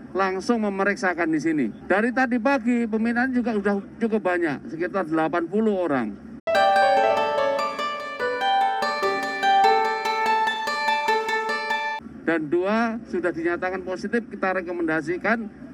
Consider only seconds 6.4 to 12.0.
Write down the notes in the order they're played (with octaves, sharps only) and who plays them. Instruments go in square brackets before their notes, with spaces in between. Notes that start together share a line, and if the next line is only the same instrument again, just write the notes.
[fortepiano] E5
[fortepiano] D5 [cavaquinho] G5
[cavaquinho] G5
[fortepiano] C#5
[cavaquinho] A4
[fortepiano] E5
D5
[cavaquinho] A4
[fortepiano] C#5 [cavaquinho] D5
[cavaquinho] D6
D5
D5
[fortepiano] B4 [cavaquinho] D5
[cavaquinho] G5
A4
D5
[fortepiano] G4 [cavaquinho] D5
[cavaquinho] D5
G5
A4
D5
A4
A5
A5
D5
A5
A4
A4
D5
A5